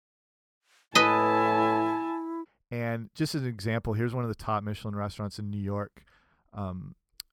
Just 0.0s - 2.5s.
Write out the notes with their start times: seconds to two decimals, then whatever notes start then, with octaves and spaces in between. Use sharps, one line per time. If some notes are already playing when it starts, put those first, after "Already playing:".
0.95 A2 E4 B4 D#5 G#5 A5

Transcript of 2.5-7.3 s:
and just as an example, here's one of the top Michelin restaurants in New York, um,